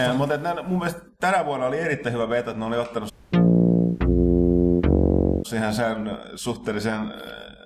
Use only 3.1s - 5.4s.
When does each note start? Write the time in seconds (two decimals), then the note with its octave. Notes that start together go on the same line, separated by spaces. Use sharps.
3.33 A#1 F3
4.01 B1 F2
4.83 F#1 D2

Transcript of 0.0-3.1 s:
Siinä, mutta että mun mielestä tänä vuonna oli erittäin hyvä veto, että ne oli ottanut